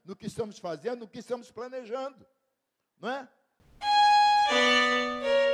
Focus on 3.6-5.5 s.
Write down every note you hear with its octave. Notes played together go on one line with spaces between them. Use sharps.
G#5
B3 D5
A#4 C#5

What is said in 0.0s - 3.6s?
no que estamos fazendo, no que estamos planejando. Não é?